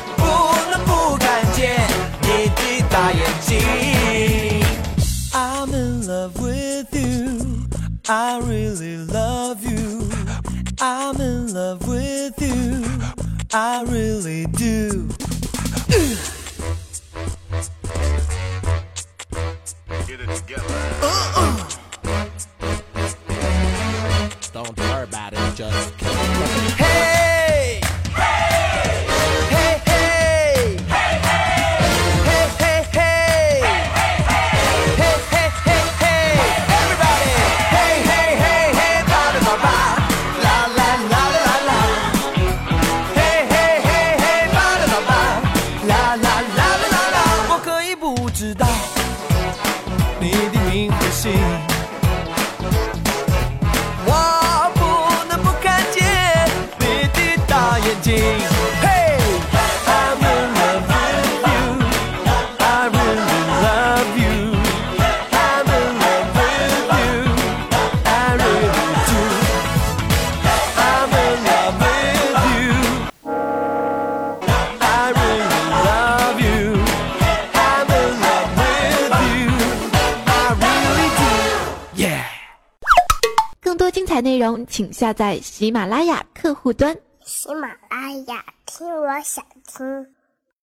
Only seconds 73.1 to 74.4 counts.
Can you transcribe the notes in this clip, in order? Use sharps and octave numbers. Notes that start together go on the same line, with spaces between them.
G2 E3 A#3 C#4 D#4